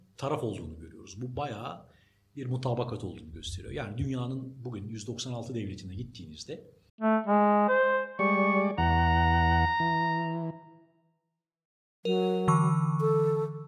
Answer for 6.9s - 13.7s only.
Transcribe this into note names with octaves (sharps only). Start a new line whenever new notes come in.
A3
G#3
C5
G3 G#3 D5 C#6
E2 F#5 A#5
E3
F#3 A#4
D3 E3 C#6
A4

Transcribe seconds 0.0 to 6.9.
taraf olduğunu görüyoruz. Bu bayağı bir mutabakat olduğunu gösteriyor. Yani dünyanın bugün 196 devletine gittiğinizde